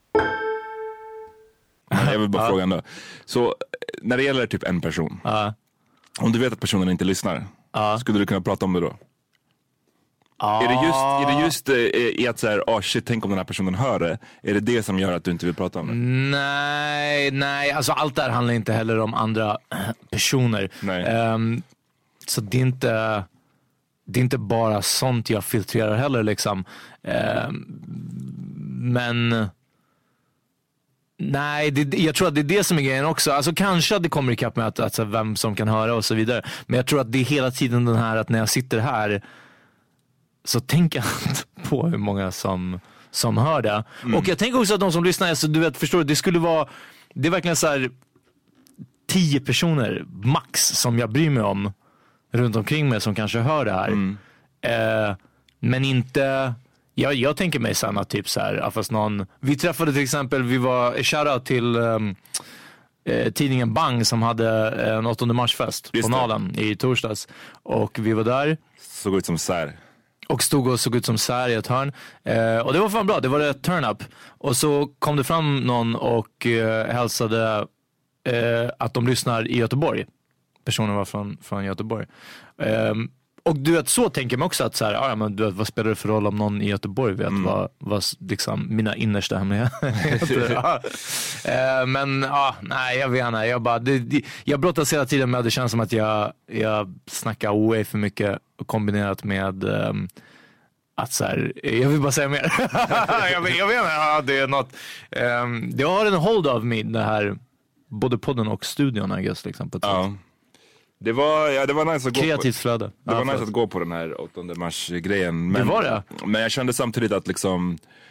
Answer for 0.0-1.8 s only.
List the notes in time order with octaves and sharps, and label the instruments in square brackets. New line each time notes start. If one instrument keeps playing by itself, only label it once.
[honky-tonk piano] A4 G6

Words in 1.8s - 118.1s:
Men jag vill bara fråga ändå. Så när det gäller typ en person. Om du vet att personen inte lyssnar. Skulle du kunna prata om det då? Ja. Är det just, är det just eh, i att såhär, oh shit, tänk om den här personen hör det. Är det det som gör att du inte vill prata om det? Nej, nej, alltså allt det här handlar inte heller om andra personer. Nej. Ehm, så det är inte, det är inte bara sånt jag filtrerar heller liksom. Ehm, men Nej, det, jag tror att det är det som är grejen också. Alltså kanske att det kommer ikapp med att, att, så här, vem som kan höra och så vidare. Men jag tror att det är hela tiden den här att när jag sitter här så tänker jag inte på hur många som, som hör det. Och jag tänker också att de som lyssnar, alltså, du vet, förstår du, det skulle vara, det är verkligen så här tio personer max som jag bryr mig om runt omkring mig som kanske hör det här. Eh, men inte, jag, jag tänker mig att typ så här, fast någon, vi träffade till exempel, vi var, shoutout till um, eh, tidningen Bang som hade en 8 mars-fest på. Nalen i torsdags. Och vi var där. Såg ut som sär. Och stod och såg ut som sär i ett hörn. Eh, och det var fan bra, det var ett turn-up. Och så kom det fram någon och eh, hälsade eh, att de lyssnar i Göteborg. Personen var från, från Göteborg. Och du vet, så tänker man också att så här, ah, ja, men du vet, vad spelar det för roll om någon i Göteborg vet vad, vad s- liksom, mina innersta hemligheter ja. Eh, Men ja, nej jag vet inte. Jag, bara, det, det, jag brottas hela tiden med att det känns som att jag, jag snackar way för mycket kombinerat med ehm, att så här, jag vill bara säga mer. jag, vet- jag vet inte, ja, det är något. Um, det har en hold of me det här, både podden och studion I guess. Liksom, på ett sätt. Det var, ja, det var nice att gå Kreativt på, flöde. Det Ja, var nice förlåt. att gå på den här 8 mars grejen. Men, Det var det? Men jag kände samtidigt att liksom,